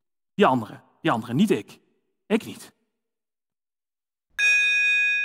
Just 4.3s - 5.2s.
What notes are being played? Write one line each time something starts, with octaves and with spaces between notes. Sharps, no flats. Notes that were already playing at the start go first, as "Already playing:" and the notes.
G#6 D#7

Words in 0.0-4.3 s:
die andere, die andere, niet ik, ik niet.